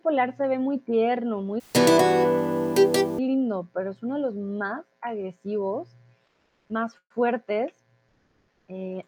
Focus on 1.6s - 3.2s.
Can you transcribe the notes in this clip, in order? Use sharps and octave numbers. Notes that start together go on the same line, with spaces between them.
G2 E3 B3 D4 F#4
E4
F#4
G4
G4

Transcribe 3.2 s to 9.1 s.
lindo, pero es uno de los más agresivos, más fuertes. Eh,